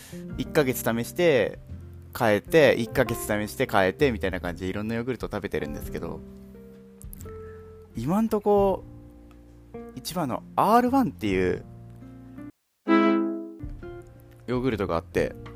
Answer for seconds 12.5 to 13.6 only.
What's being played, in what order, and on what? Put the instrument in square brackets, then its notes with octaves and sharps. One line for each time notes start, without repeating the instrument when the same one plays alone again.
[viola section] G#3 C4 E4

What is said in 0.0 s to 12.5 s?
1ヶ月試して 変えて1ヶ月試して変えてみたいな感じでいろんなヨーグルトを食べてるんですけど 今んとこ 一番の R1 っていう